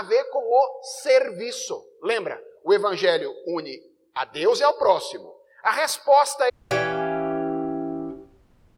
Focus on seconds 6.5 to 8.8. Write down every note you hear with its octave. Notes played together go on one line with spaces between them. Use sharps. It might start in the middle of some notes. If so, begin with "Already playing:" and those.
E3 C#4 G4 F5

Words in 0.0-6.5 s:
ver com o serviço. Lembra? O evangelho une a Deus e ao próximo. A resposta